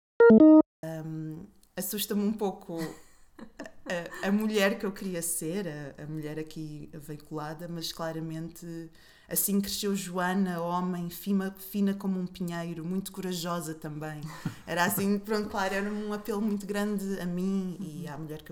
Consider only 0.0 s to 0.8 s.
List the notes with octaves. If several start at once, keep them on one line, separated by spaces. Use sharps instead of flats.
A#4
A3
D#4